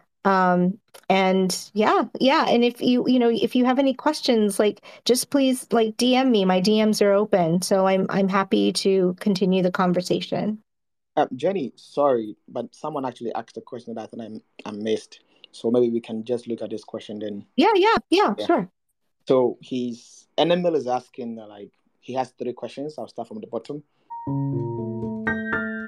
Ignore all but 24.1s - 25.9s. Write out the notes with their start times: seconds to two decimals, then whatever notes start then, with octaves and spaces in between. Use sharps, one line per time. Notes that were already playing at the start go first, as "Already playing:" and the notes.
Already playing: A#5
24.27 C#3
24.52 A#2
24.78 A3
25.02 A3
25.27 A3 G6 A#6
25.53 A3 F6 A6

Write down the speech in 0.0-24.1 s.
Um, and yeah yeah. And if you you know if you have any questions like just please like dm me. My dms are open. So i'm i'm happy to continue the conversation. Uh, jenny sorry but someone actually asked a question that i think I, I missed. So maybe we can just look at this question then. Yeah yeah yeah, yeah. sure. So he's Enemil is asking uh, like he has three questions. I'll start from the bottom.